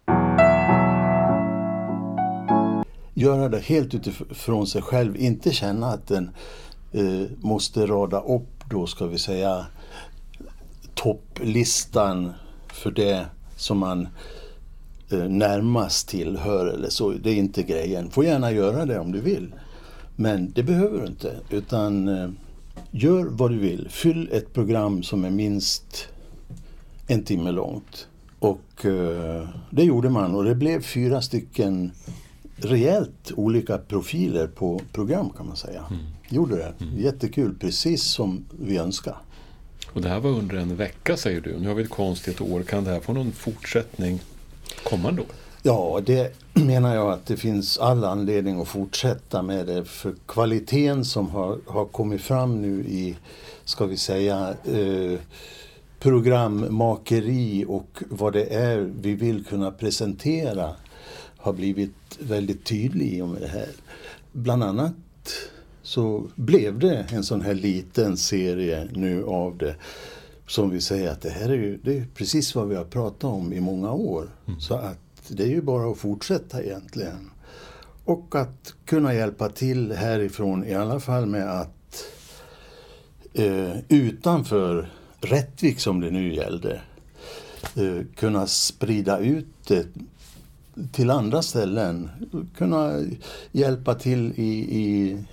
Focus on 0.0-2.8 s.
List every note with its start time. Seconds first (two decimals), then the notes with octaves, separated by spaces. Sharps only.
0.08 E2 B2 F#3
0.38 E5
0.68 E2 B2 F#3
1.28 A2 F#3 C#4 E4
1.88 A2 F#3 C#4 E4
2.18 F#5
2.48 A2 F#3 A3 C#4 E4 G#5